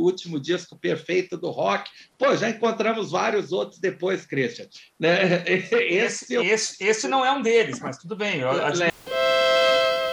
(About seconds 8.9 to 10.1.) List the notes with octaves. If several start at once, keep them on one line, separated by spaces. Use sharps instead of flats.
C5 E5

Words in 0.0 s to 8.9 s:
último disco perfeito do rock. Pô, já encontramos vários outros depois, Christian. Né? Esse, esse, esse, esse, não é um deles, mas tudo bem. Eu admito